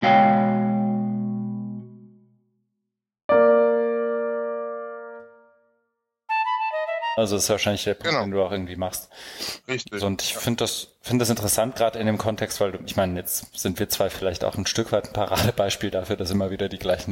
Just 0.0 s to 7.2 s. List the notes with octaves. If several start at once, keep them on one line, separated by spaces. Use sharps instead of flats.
B2 G#3 F#4 C#5 F5 G5
A#3 D5
A5
B5
A5
D#5
E5
A#5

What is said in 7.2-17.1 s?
Also das ist wahrscheinlich der Punkt, genau. den du auch irgendwie machst. Richtig. So, und ich ja. finde das, finde das interessant, gerade in dem Kontext, weil du, ich meine, jetzt sind wir zwei vielleicht auch ein Stück weit ein Paradebeispiel dafür, dass immer wieder die gleichen